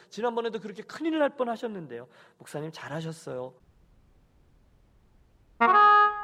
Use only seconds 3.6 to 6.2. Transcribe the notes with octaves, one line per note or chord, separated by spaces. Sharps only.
A#3
F#4
G#4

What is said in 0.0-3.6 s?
지난번에도 그렇게 큰일 날뻔 하셨는데요. 목사님 잘하셨어요.